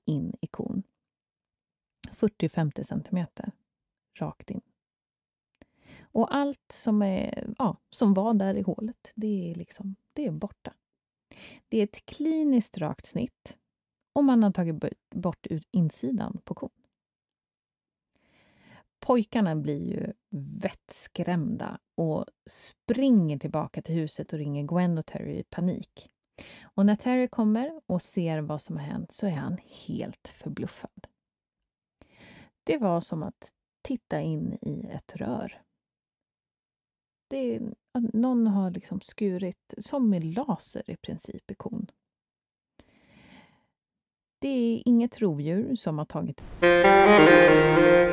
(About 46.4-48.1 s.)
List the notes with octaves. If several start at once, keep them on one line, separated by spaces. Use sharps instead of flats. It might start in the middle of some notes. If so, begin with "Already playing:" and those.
F3
G3
G#3
D#3
F3
D#3
F3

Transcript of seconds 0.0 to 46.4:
in i kon. 40-50 centimeter rakt in. Och allt som, är, ja, som var där i hålet, det är, liksom, det är borta. Det är ett kliniskt rakt snitt och man har tagit bort insidan på kon. Pojkarna blir ju vettskrämda och springer tillbaka till huset och ringer Gwen och Terry i panik. Och när Terry kommer och ser vad som har hänt så är han helt förbluffad. Det var som att titta in i ett rör. Det, någon har liksom skurit, som med laser i princip, i kon. Det är inget rovdjur som har tagit